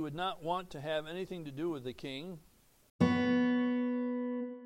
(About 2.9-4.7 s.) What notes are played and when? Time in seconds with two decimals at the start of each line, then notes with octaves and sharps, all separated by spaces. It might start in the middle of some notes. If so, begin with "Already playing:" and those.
3.00 B3 C#5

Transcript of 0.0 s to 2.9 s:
would not want to have anything to do with the king,